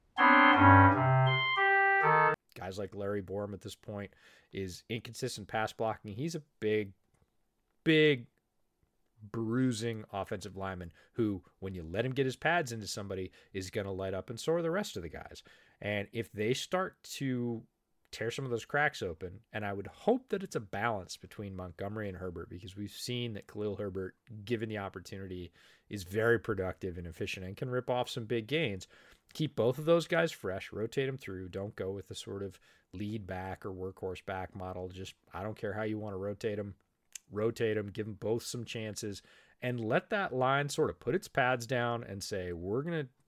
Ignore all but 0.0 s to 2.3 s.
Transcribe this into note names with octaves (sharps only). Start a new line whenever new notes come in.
B3 C4 D4 C#5 C6
G2 C#4
C3
C6
G4
D#3 A4